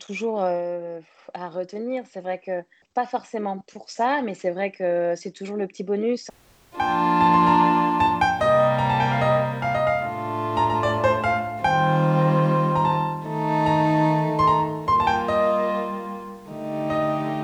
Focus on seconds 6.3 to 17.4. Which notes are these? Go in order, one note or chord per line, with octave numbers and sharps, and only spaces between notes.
F3 A#3 D4 F4 G5
A5
C6
A#5
A5
G5
C3 G3 A#3 D#5
A#5
A5
G5
F5
D#5
F5
D#5
F5
A2 A3 D4 F4
A#5
A#5
D5
C5
F5
D#3 G3 C4 F4 G5
A#5
A5
D#3 A3 D#4
A#5
C6
A#5
G3 A#3 F4 C6
A5
G5
D#5
D3 A3 D#4 G4
D#5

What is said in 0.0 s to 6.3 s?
toujours euh, à retenir. C'est vrai que pas forcément pour ça, mais c'est vrai que c'est toujours le petit bonus.